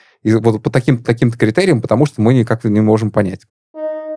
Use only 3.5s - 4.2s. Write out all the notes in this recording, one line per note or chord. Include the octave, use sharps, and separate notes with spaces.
D#4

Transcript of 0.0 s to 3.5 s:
и вот по таким таким критериям, потому что мы никак не можем понять.